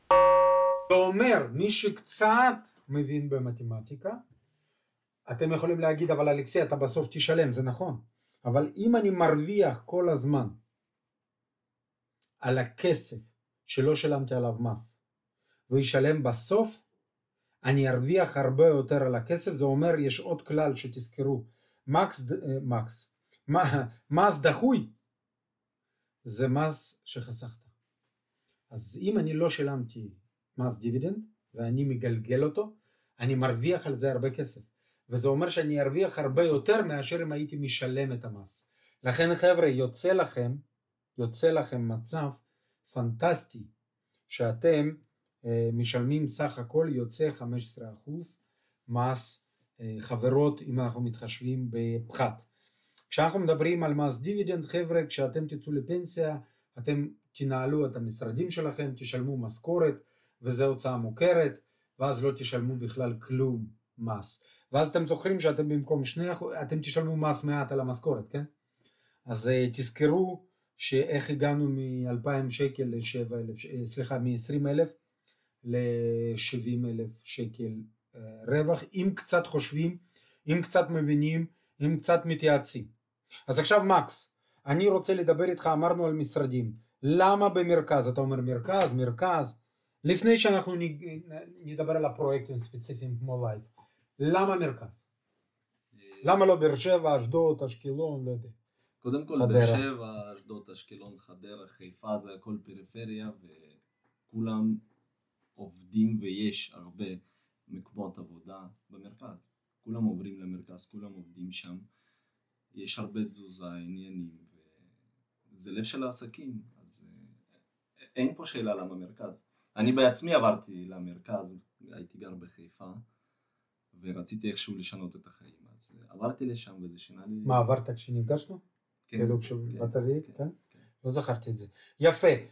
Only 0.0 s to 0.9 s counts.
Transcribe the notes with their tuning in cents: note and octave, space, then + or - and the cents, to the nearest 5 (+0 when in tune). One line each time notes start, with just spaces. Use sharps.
C#5 -30 A#5 +0 C#6 +45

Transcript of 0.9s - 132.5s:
אומר מי שקצת מבין במתמטיקה, אתם יכולים להגיד אבל אלכסי אתה בסוף תשלם, זה נכון, אבל אם אני מרוויח כל הזמן על הכסף שלא שילמתי עליו מס וישלם בסוף, אני ארוויח הרבה יותר על הכסף, זה אומר יש עוד כלל שתזכרו, מקס, אה, מקס, מס דחוי זה מס שחסכת. אז אם אני לא שילמתי מס דיבידנד ואני מגלגל אותו, אני מרוויח על זה הרבה כסף. וזה אומר שאני ארוויח הרבה יותר מאשר אם הייתי משלם את המס. לכן חבר'ה, יוצא לכם, יוצא לכם מצב פנטסטי שאתם אה, משלמים סך הכל יוצא 15% מס חברות אם אנחנו מתחשבים בפחת. כשאנחנו מדברים על מס דיבידנד, חבר'ה, כשאתם תצאו לפנסיה, אתם תנהלו את המשרדים שלכם, תשלמו משכורת, וזו הוצאה מוכרת, ואז לא תשלמו בכלל כלום מס. ואז אתם זוכרים שאתם במקום שני אחוז, אתם תשלמו מס מעט על המשכורת, כן? אז uh, תזכרו שאיך הגענו מ-2,000 שקל ל-7,000, סליחה, מ-20,000 ל-70,000 שקל רווח, אם קצת חושבים, אם קצת מבינים, אם קצת מתייעצים. אז עכשיו מקס, אני רוצה לדבר איתך, אמרנו על משרדים, למה במרכז? אתה אומר מרכז, מרכז, לפני שאנחנו נדבר על הפרויקטים ספציפיים כמו LYFE, למה מרכז? למה לא באר שבע, אשדוד, אשקלון, לא יודע. קודם כל. באר שבע, אשדוד, אשקלון, חדרה, חיפה, זה הכל פריפריה, וכולם עובדים ויש הרבה מקומות עבודה במרכז. כולם עוברים למרכז, כולם עובדים שם. יש הרבה תזוזה, עניינים, וזה לב של העסקים, אז אה, אין פה שאלה למה מרכז. אני בעצמי עברתי למרכז, הייתי גר בחיפה, ורציתי איכשהו לשנות את החיים, אז אה, עברתי לשם וזה שינה לי... מה עברת כשנפגשנו? כן, כאילו כשבאת לי, כן, כן? כן. לא זכרתי את זה. יפה,